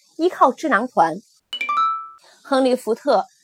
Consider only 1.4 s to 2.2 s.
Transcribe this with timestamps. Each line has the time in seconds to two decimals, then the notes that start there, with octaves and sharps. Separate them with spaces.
1.53 F#7
1.61 D7
1.69 D6
1.77 E6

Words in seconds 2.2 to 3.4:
亨利·福特